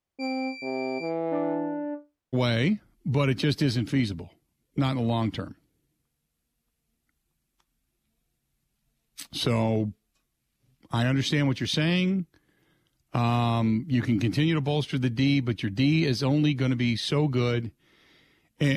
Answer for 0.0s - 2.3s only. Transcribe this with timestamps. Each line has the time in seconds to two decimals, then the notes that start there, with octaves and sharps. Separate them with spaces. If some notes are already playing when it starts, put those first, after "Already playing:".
0.19 C4 D7
0.62 C3
1.01 E3
1.31 D4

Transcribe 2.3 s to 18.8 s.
way, but it just isn't feasible, not in the long term. So I understand what you're saying. Um, you can continue to bolster the D, but your D is only going to be so good. And,